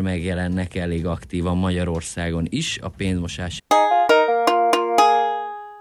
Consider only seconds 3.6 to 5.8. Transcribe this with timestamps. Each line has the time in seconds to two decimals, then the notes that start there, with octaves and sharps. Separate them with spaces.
3.71 D#4 G#4
3.90 F4
4.09 D#4 A#4
4.28 A#3
4.47 F4
4.73 F4
4.98 G#4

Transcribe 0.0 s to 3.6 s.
megjelennek elég aktívan Magyarországon is a pénzmosás